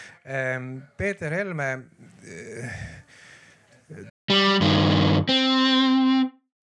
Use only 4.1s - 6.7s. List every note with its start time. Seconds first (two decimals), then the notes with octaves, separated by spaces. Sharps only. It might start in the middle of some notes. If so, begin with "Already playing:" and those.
4.30 G3
4.61 G2 D#3
5.29 C4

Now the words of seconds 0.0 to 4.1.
ähm,. Peeter Helme äh,